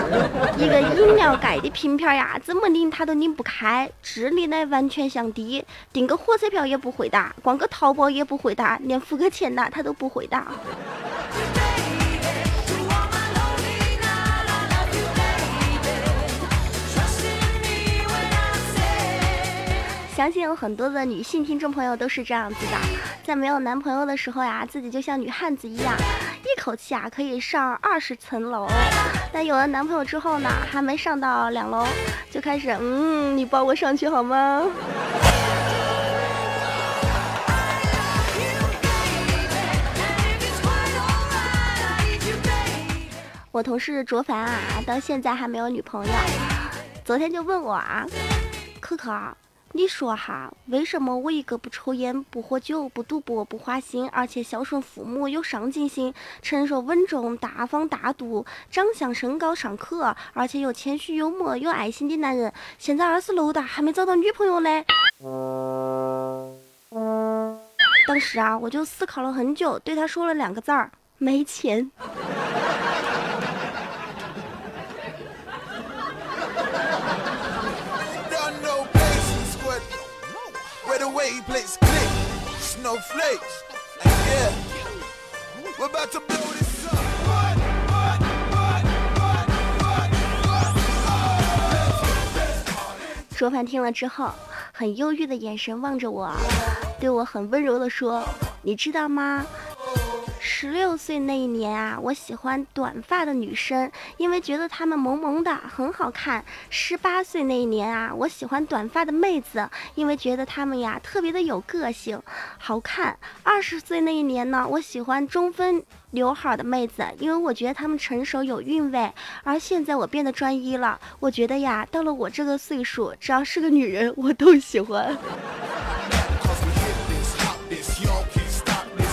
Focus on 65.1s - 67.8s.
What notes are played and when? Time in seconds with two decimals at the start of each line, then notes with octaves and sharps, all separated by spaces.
65.23 C3
66.93 A3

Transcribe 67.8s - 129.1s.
当时啊，我就思考了很久，对他说了两个字儿：没钱。卓凡听了之后，很忧郁的眼神望着我，对我很温柔的说：“你知道吗？”十六岁那一年啊，我喜欢短发的女生，因为觉得她们萌萌的，很好看。十八岁那一年啊，我喜欢短发的妹子，因为觉得她们呀特别的有个性，好看。二十岁那一年呢，我喜欢中分刘海的妹子，因为我觉得她们成熟有韵味。而现在我变得专一了，我觉得呀，到了我这个岁数，只要是个女人，我都喜欢。